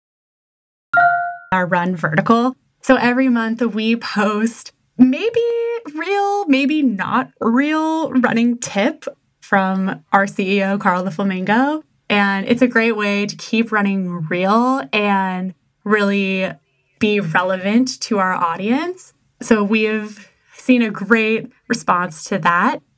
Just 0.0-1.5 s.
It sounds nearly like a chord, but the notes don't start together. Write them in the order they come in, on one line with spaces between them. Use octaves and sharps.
F6 F5 F#6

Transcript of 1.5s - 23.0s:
our Run Vertical. So every month we post maybe real, maybe not real running tip from our CEO, Carl the Flamingo. And it's a great way to keep running real and really be relevant to our audience. So we have seen a great response to that.